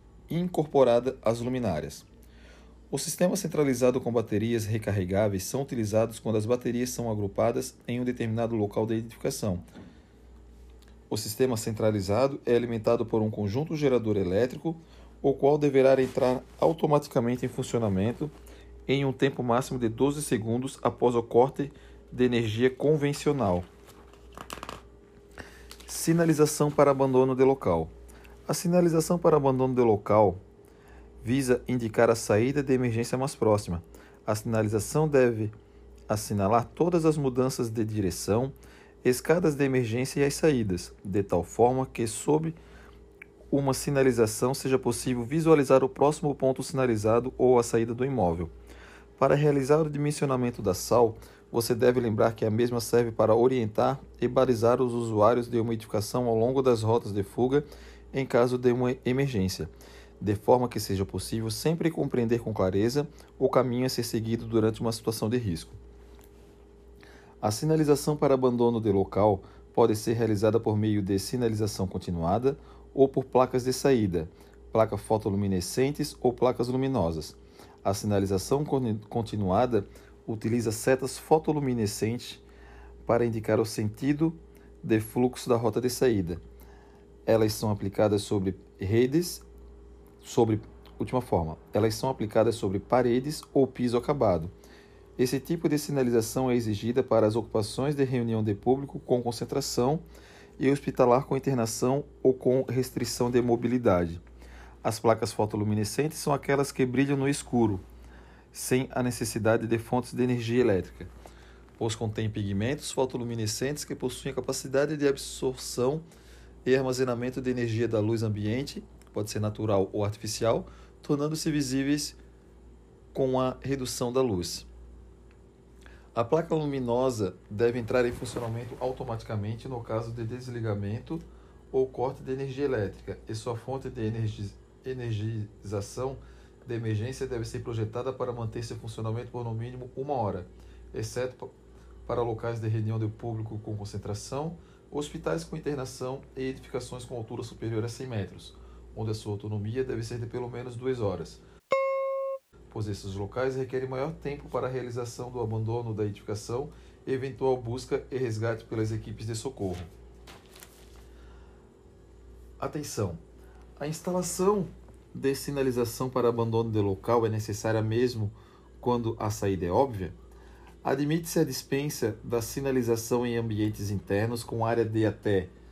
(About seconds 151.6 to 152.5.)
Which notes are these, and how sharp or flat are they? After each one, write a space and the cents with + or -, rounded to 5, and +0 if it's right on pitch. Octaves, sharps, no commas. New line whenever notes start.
C#5 -45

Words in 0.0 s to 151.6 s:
incorporada às luminárias. O sistema centralizado com baterias recarregáveis são utilizados quando as baterias são agrupadas em um determinado local da edificação. O sistema centralizado é alimentado por um conjunto gerador elétrico, o qual deverá entrar automaticamente em funcionamento em um tempo máximo de 12 segundos após o corte de energia convencional. Sinalização para abandono de local. A sinalização para abandono de local visa indicar a saída de emergência mais próxima. A sinalização deve assinalar todas as mudanças de direção, escadas de emergência e as saídas, de tal forma que, sob uma sinalização, seja possível visualizar o próximo ponto sinalizado ou a saída do imóvel. Para realizar o dimensionamento da SAL, você deve lembrar que a mesma serve para orientar e balizar os usuários de uma edificação ao longo das rotas de fuga em caso de uma emergência de forma que seja possível sempre compreender com clareza o caminho a ser seguido durante uma situação de risco. A sinalização para abandono de local pode ser realizada por meio de sinalização continuada ou por placas de saída, placas fotoluminescentes ou placas luminosas. A sinalização continuada utiliza setas fotoluminescentes para indicar o sentido de fluxo da rota de saída. Elas são aplicadas sobre redes, sobre última forma, elas são aplicadas sobre paredes ou piso acabado. Esse tipo de sinalização é exigida para as ocupações de reunião de público com concentração e hospitalar com internação ou com restrição de mobilidade. As placas fotoluminescentes são aquelas que brilham no escuro, sem a necessidade de fontes de energia elétrica, pois contêm pigmentos fotoluminescentes que possuem a capacidade de absorção e armazenamento de energia da luz ambiente, pode ser natural ou artificial, tornando-se visíveis com a redução da luz. A placa luminosa deve entrar em funcionamento automaticamente no caso de desligamento ou corte de energia elétrica, e sua fonte de energização de emergência deve ser projetada para manter seu funcionamento por no mínimo uma hora, exceto para locais de reunião de público com concentração, hospitais com internação e edificações com altura superior a 100 metros, onde a sua autonomia deve ser de pelo menos duas horas,